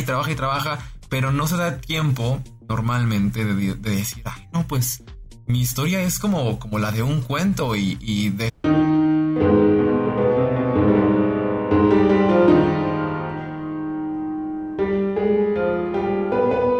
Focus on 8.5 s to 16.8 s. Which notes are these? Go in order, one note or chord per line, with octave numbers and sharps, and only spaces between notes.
D#3 D#4
B3
G#2 G#3
B2 B3
G#3
B2 B3
C3 C4
B2 B3
G#2 G#3
G3
G#2 G#3
G#2 G#3
G3 G4
G3 G4
F3 F4
D#3 D#4
G3 G4
G#3 G#4
F3 F4
G3 G4
B3 B4
B3 B4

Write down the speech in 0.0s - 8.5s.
trabaja y trabaja, pero no se da tiempo normalmente de, decir, ay, no, pues mi historia es como, como la de un cuento y, y de